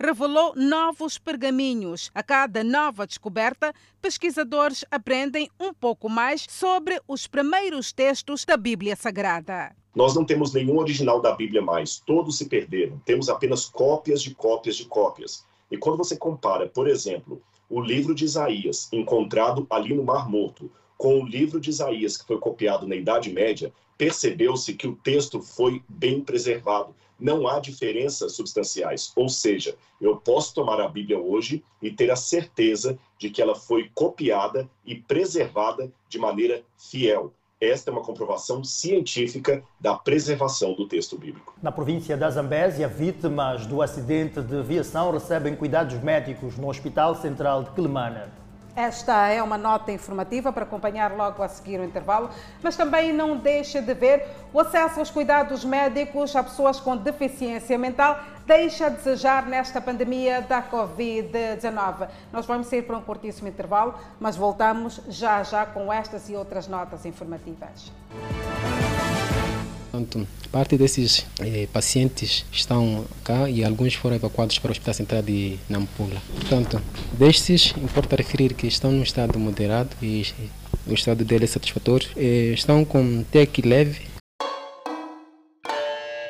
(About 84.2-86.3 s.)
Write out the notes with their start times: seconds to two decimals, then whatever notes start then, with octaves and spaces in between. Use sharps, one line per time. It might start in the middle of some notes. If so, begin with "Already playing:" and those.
84.40 F3 C#5
84.86 D#4 E4
85.65 F4 A4 A#4 D5